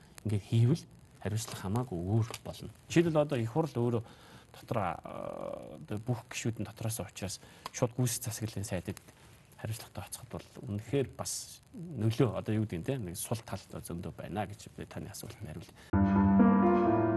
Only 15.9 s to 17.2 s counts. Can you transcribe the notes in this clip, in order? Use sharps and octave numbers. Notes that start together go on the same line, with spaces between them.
G2
G2
A#3
F4
A2